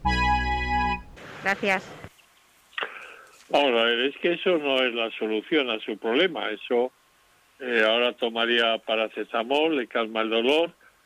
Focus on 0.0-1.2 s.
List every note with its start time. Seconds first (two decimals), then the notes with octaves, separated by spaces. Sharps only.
0.04 B1 G#5 B5 D#7